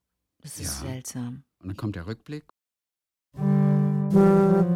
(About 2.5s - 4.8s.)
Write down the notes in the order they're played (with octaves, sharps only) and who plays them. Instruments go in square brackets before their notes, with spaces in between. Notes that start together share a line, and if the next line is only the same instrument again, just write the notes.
[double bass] D3 G3
[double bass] E3 F3 [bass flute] G3
[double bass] F3 F#3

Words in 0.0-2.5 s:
das ist Ja. seltsam. Und dann kommt der Rückblick.